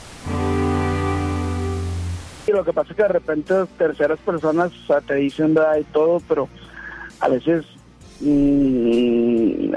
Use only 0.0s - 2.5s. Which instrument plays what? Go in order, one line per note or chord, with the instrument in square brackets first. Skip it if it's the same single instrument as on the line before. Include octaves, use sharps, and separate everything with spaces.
[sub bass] F2 [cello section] D3 B3 G4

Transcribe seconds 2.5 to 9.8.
lo que pasa es que de repente terceras personas te dicen da y todo, pero a veces mm,